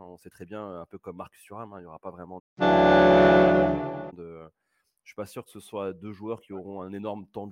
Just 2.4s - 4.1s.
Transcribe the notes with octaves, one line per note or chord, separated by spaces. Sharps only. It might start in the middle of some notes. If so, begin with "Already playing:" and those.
D2 C#3 E3 F#3 D4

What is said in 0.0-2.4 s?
On sait très bien, un peu comme Marcus Thuram, hein, il n'y aura pas vraiment